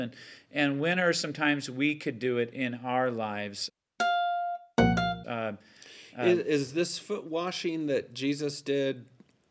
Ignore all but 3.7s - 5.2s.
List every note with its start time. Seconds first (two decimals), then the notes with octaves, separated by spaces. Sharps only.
4.00 F5
4.78 C2 A#2 F3 A#3 F#5
4.97 F5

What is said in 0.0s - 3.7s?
And, and when are sometimes we could do it in our lives?